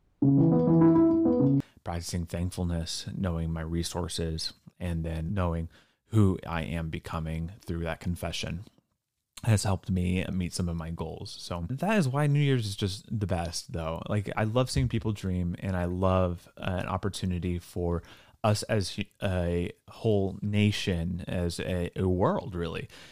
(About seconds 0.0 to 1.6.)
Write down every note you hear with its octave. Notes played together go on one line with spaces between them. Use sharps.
C#3
E3
B3
E3
E4
E4
E4
B3
C#3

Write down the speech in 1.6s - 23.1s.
practicing thankfulness, knowing my resources, and then knowing who I am becoming through that confession has helped me meet some of my goals. So that is why New Year's is just the best, though. Like, I love seeing people dream, and I love uh, an opportunity for us as a whole nation, as a, a, world, really,